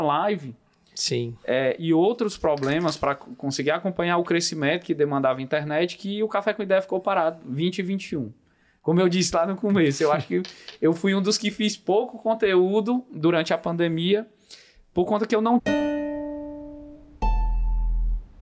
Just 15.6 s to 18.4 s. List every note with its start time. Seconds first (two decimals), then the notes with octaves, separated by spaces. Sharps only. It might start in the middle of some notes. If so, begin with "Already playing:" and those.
15.66 D4 D#5
17.22 E1 A5